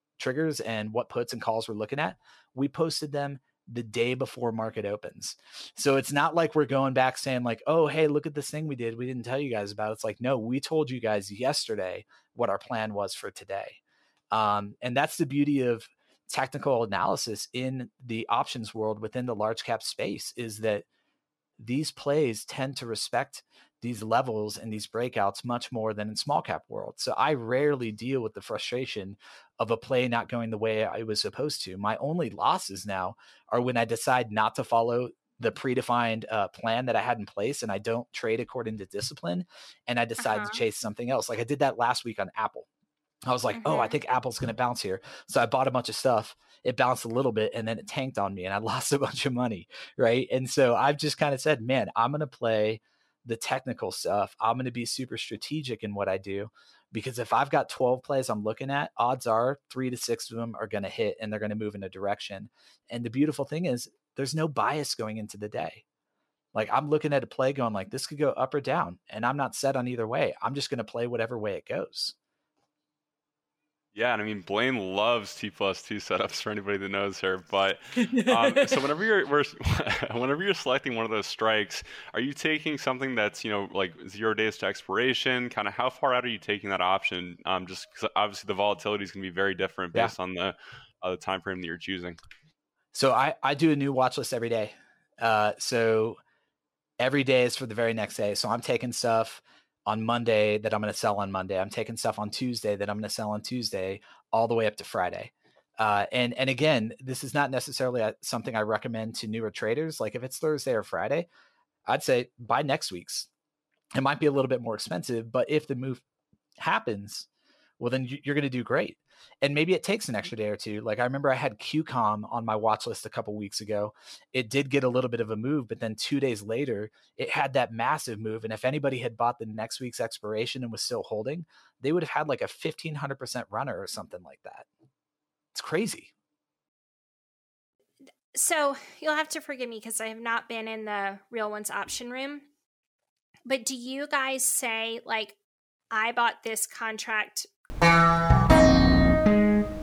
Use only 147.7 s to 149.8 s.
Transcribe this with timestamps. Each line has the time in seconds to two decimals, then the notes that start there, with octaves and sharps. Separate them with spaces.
147.82 E3
148.30 B1
148.50 D1 A#1 C4 D#4
149.26 G#3